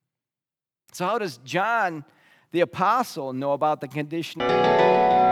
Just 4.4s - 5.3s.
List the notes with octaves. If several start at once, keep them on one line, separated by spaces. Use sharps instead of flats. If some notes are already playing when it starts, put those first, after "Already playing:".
Already playing: B2 C#4 D5 E5
F#3 G#4
A3 A4
F#3 B4
B3
B2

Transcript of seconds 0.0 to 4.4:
So, how does John the apostle know about the condition